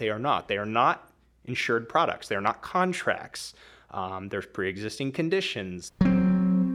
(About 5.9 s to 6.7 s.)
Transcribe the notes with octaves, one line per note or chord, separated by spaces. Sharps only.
F#3 C4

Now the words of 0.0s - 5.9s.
they are not. They are not insured products. They're not contracts. Um, there's pre-existing conditions.